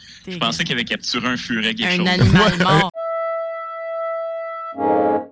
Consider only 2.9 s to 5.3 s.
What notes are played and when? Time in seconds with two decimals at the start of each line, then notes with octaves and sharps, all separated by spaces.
2.96 E5
4.75 F2 G#2 G#3 A#3 C#4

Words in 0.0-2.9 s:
je pensais qu'il avait capturé un furet, quelque Un chose. animal Ouais, mort.